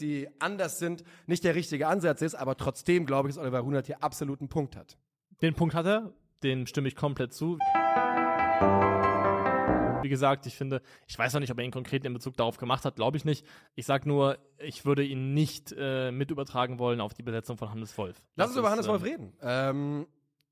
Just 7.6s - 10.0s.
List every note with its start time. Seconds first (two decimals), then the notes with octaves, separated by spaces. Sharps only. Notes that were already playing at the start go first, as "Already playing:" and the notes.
Already playing: G5
7.75 E4
7.96 B3
8.17 E4
8.39 E4 G5
8.61 G2 D6
8.82 E4 C6
9.03 E4 C6
9.24 G3
9.46 C4
9.68 B1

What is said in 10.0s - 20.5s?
Wie gesagt, ich finde, ich weiß auch nicht, ob er ihn konkret in Bezug darauf gemacht hat, glaube ich nicht. Ich sag nur, ich würde ihn nicht äh, mit übertragen wollen auf die Besetzung von Hannes Wolf. Lass uns über Hannes Wolf ähm, reden. Ähm,